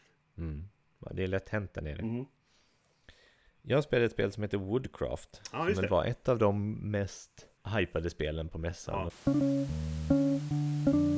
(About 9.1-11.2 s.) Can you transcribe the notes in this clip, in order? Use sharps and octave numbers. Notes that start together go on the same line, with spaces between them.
C#3 C#4
D4
C#4
D#2
D3 C#4
D3
C#4
F2 D4